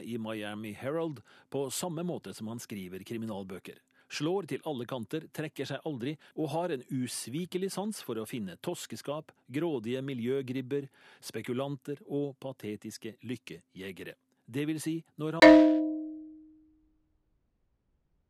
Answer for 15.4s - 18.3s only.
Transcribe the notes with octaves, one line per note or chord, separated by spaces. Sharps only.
D#4 C5 D#5 E5